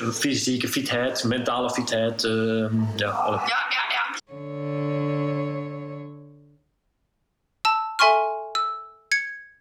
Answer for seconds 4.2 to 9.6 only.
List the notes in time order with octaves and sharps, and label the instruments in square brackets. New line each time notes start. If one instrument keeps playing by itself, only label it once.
[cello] D3 C#5
[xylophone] A5 E6
A4 E5 G#5 C6 C#6 F6
E6
G#6 C#7